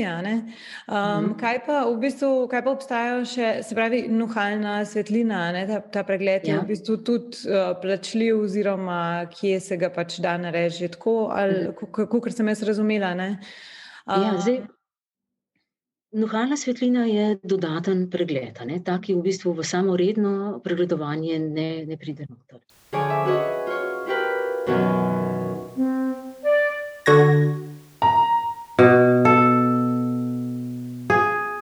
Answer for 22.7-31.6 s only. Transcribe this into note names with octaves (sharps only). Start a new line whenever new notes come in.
D3 F3 G#4 C#5 G#5 D6
E5
C#4 F#4 B4 C#5 D#5
F4 C#5
E4 F4 G4 A#4 B4
F#2 B2 D#3 E3 F#3 C#4
C4
D5
D3 F#4 G#6 A#6
A#5
B2
A4
G#4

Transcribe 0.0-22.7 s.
Um, uh -huh. kaj, pa v bistvu, kaj pa obstajajo še, se pravi, nuhalna svetlina, ta, ta pregled ja. je v bistvu tudi uh, plačljiv, oziroma kje se ga pač da narediti, tako ali kako, kar sem jaz razumela. Uh, ja, zdaj, Nuhalna svetlina je dodaten pregled, ne? taki v bistvu v samo redno pregledovanje ne, ne pride noter.